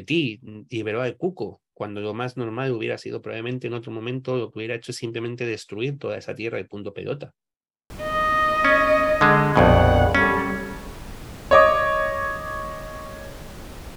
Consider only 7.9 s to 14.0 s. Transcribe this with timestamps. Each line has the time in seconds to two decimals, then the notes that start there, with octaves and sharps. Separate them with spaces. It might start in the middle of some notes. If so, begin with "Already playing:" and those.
8.03 D#5
8.65 C#4
9.21 D3 G#3
9.56 A#1 F2 B2 F#5
10.15 G3 C#4 A4
11.51 C#5 D#5 D6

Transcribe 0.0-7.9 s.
ti, liberó al Cuco, cuando lo más normal hubiera sido probablemente en otro momento lo que hubiera hecho es simplemente destruir toda esa tierra de punto pelota.